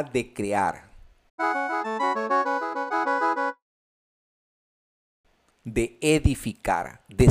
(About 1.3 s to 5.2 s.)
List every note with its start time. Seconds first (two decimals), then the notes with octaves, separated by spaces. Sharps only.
1.39 E4 G#4 F#5
1.54 C#4
1.69 E4 G#4
1.84 A3 A5
1.99 C#4 F#4 B5
2.15 A3 C#5
2.30 C#4 F#4 C#5
2.45 C#4 B4
2.61 E4 G#4
2.75 C#4 B4
2.90 E4 G#4 F#5
3.05 C#4 B4
3.21 E4 G#4
3.36 C#4 B4